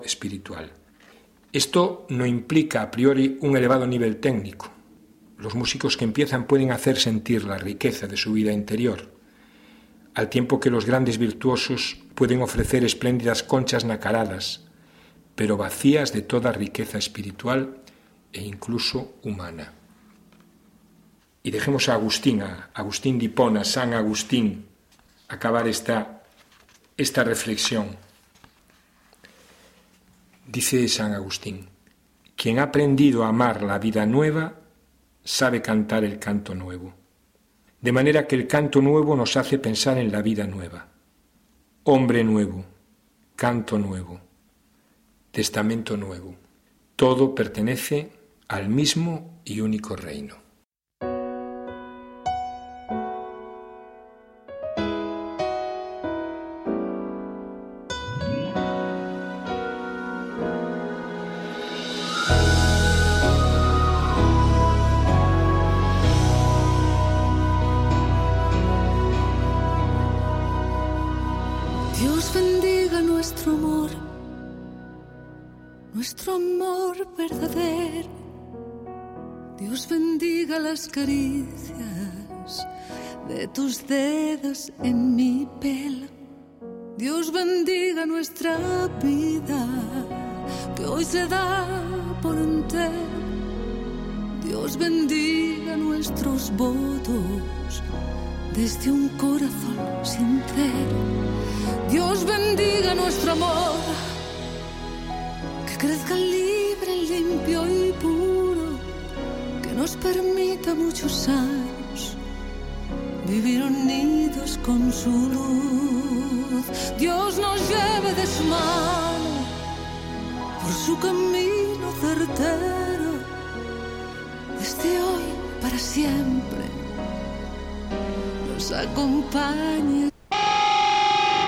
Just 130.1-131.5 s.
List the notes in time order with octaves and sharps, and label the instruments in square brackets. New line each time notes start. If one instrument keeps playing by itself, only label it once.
[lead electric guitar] G4 G#4